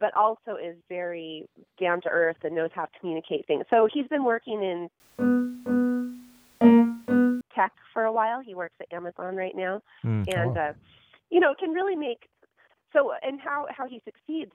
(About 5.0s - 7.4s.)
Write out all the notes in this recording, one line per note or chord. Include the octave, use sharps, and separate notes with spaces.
B3
B3
A#3
B3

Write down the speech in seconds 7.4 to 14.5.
tech for a while. He works at Amazon right now, Mm. and Oh. uh, you know can really make so and how how he succeeds